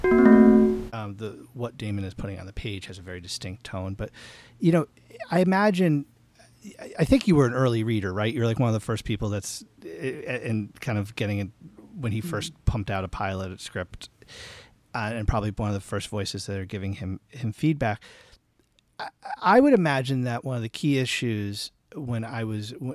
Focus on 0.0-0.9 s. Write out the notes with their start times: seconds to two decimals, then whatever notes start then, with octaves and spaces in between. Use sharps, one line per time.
0.04 F#4
0.11 A#3
0.18 C4
0.26 A3
0.33 F#4